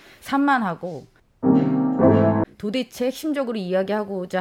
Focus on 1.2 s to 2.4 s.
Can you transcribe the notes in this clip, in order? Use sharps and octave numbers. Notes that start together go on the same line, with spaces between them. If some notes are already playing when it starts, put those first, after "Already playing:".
C3 D#3 G3 A#3 C#4
G#2 E3 A3 C4 E4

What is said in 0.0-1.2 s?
산만하고